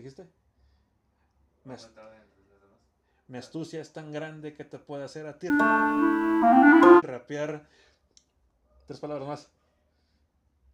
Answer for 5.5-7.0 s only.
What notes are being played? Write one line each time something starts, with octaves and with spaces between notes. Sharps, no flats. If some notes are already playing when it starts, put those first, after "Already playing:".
Already playing: D4
A3
E4
A#3
C4
D4
E4
F3 F4